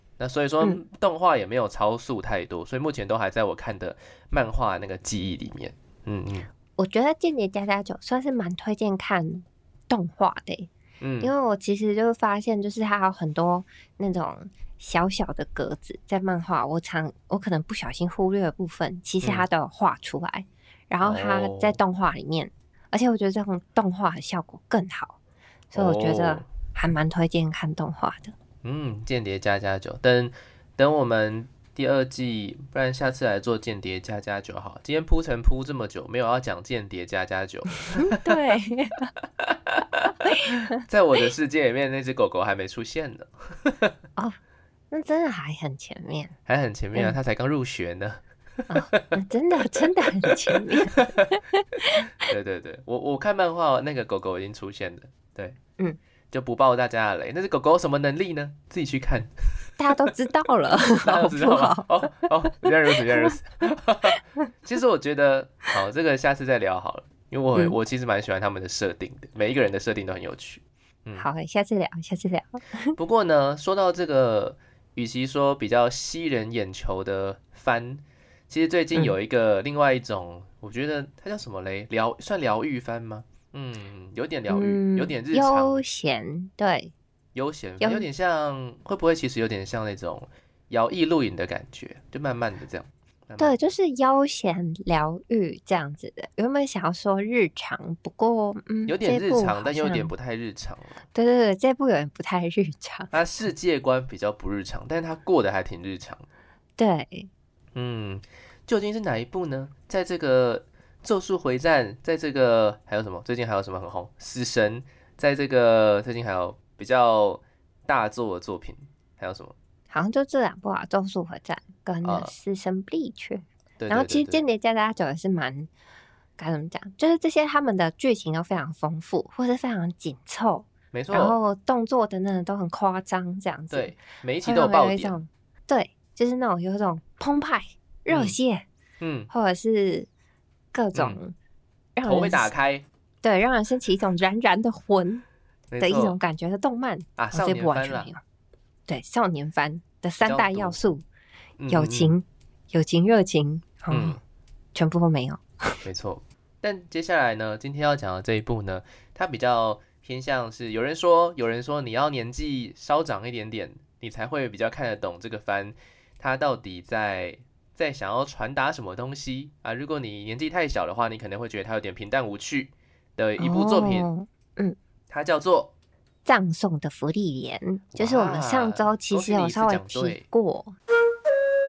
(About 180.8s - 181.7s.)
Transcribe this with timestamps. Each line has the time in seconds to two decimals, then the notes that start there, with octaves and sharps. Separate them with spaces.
180.89 A#4
181.25 D#5
181.29 C#5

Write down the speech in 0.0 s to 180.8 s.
那所以说动画也没有超速太多，所以目前都还在我看的漫画那个记忆里面。嗯嗯，我觉得《间谍加加九》算是蛮推荐看动画的，嗯，因为我其实就发现就是它有很多那种小小的格子在漫画，我常我可能不小心忽略的部分，其实它都有画出来。然后它在动画里面，而且我觉得这种动画的效果更好，所以我觉得还蛮推荐看动画的。嗯，间谍加加九，等等我们第二季，不然下次来做间谍加加九好。今天铺陈铺这么久，没有要讲间谍加加酒。对，在我的世界里面，那只狗狗还没出现呢。哦，那真的还很前面，还很前面啊，它才刚入学呢。真的真的很前面，对对对，我我看漫画那个狗狗已经出现了，对，嗯，就不爆大家的雷。那只狗狗什么能力呢？自己去看，大家都知道了， 大家都知道了。哦哦，原来如此，原来如此。其实我觉得，好，这个下次再聊好了，因为我我其实蛮喜欢他们的设定的，每一个人的设定都很有趣。嗯，好，下次聊，下次聊。不过呢，说到这个，与其说比较吸人眼球的番。其实最近有一个另外一种，我觉得它叫什么嘞？疗算疗愈番吗？嗯，有点疗愈，有点日常悠闲，对，悠闲，有点像，会不会其实有点像那种摇曳露营的感觉？就慢慢的这样，对，就是悠闲疗愈这样子的。原本想要说日常，不过嗯，有点日常，但有点不太日常。对对对，这部有点不太日常。他世界观比较不日常，但是他过得还挺日常。对。嗯，究竟是哪一部呢？在这个《咒术回战》，在这个还有什么？最近还有什么很红？《死神》在这个最近还有比较大作的作品，还有什么？好像就这两部啊，《咒术回战》跟《死神 Bleach》。然后其实《间谍加加九》也是蛮该怎么讲？就是这些他们的剧情都非常丰富，或是非常紧凑，没错。然后动作等等都很夸张，这样子。对，每一期都有爆点。对。就是那种有一种澎湃、热血，嗯，或者是各种头会打开，对，让人升起一种燃燃的魂的一种感觉的动漫啊，这部完全没有。对，少年番的三大要素：友情、友情、热情，嗯，全部都没有。没错。但接下来呢，今天要讲的这一部呢，它比较偏向是有人说，有人说你要年纪稍长一点点，你才会比较看得懂这个番。它到底在在想要传达什么东西啊？如果你年纪太小的话，你可能会觉得它有点平淡无趣的一部作品。嗯，它叫做《葬送的福利莲》，就是我们上周其实有稍微提过，